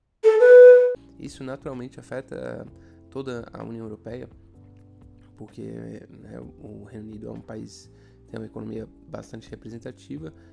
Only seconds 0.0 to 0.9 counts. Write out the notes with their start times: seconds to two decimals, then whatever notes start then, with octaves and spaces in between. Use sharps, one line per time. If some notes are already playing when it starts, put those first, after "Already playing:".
0.24 A4
0.40 B4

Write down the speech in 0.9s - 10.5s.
Isso naturalmente afeta toda a União Europeia porque né, o Reino Unido é um país tem uma economia bastante representativa